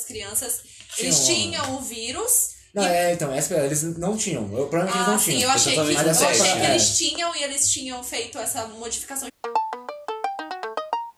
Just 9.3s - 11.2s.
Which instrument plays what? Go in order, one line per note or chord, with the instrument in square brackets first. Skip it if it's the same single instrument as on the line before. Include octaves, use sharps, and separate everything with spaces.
[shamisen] A#3
A5
B3
D5
A4
G5
D#4
F#4
A3
D#5
A#5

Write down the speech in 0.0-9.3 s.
crianças eles tinham o vírus. Não, e- é, então, essa eles não tinham. Eu, provavelmente Ah, eles não sim, tinham. eu achei que, eu é achei que é. eles tinham e eles tinham feito essa modificação